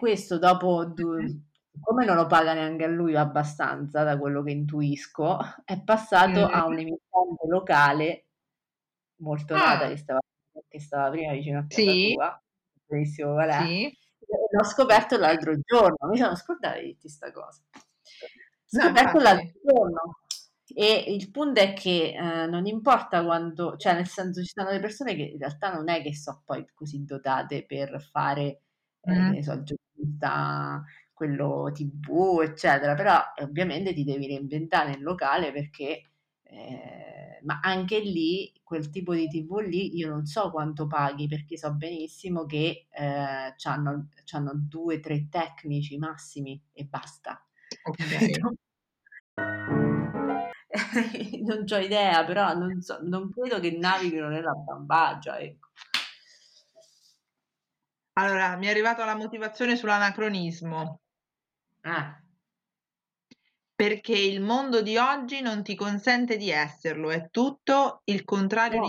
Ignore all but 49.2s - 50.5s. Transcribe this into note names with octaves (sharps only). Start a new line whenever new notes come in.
G#2 E5 F#6 A#6
E2 A#2 D3 E3 G#3 A3
G#3 B3 C#4 A4 A#4
B4 F5 G5